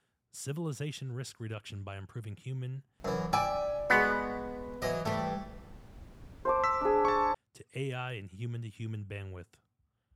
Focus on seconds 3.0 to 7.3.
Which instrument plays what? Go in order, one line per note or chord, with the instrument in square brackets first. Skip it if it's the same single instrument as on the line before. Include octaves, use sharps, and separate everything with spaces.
[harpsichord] F#2 E3
[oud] D5 [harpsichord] E5 [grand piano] G5 G#5
[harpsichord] G#3 F#4 [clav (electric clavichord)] B3 [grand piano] B5
[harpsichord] E3 D#5 [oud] F#3
[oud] E3 G3 [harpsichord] A3
[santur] C5 A5 D6
[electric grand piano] E6 B6
[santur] D4 G#4
[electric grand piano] A5 C#6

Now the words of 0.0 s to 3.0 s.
civilization risk reduction by improving human